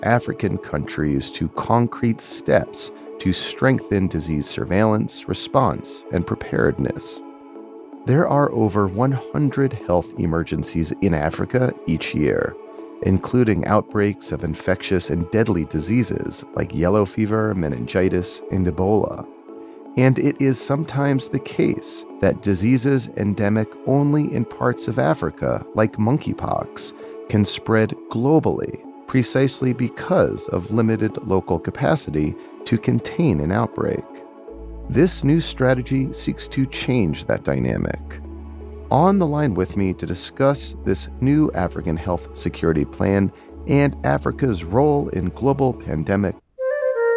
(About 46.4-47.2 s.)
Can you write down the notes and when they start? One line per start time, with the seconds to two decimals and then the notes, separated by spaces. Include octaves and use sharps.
46.59 C5
46.71 D5
46.82 C5
46.95 A#4